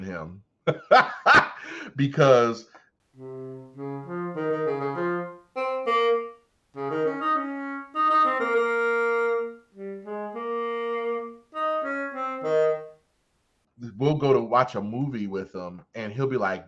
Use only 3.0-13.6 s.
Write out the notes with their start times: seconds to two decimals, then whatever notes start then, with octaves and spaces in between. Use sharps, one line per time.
3.16 C3
3.76 C#3
4.06 F3
4.36 D#3
4.51 D#3
4.66 C#3
4.80 C#3
4.95 F3
5.56 C4
5.86 A#3
6.76 C#3
6.90 D#3
7.06 C#4
7.21 D#4
7.35 C#4
7.95 D#4
8.10 D#4
8.25 C4
8.40 A#3
8.55 A#3
9.75 G3
10.05 G#3
10.35 A#3
11.54 D#4
11.84 C#4
12.14 C4
12.44 D#3